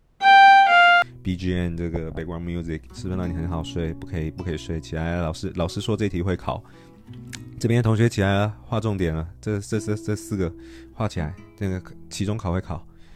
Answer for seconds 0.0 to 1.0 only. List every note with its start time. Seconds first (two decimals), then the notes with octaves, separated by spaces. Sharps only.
0.22 G5
0.68 F5